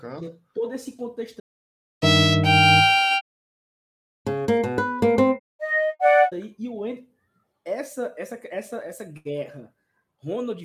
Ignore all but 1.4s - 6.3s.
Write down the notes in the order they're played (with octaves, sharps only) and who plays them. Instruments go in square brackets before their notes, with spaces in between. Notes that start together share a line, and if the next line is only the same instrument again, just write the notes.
[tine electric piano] G2 D#3 [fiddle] E5
[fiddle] G5 F6
[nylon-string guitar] C#3
A#3
B2
B4
A#3
C4
[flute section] D#5
D5 F#5